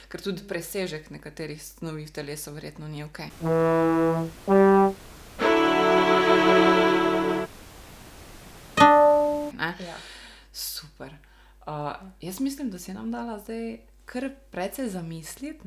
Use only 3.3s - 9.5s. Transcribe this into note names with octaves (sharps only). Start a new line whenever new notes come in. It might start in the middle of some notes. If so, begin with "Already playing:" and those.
E3
G3
D3 F#3 E4
D4 D#5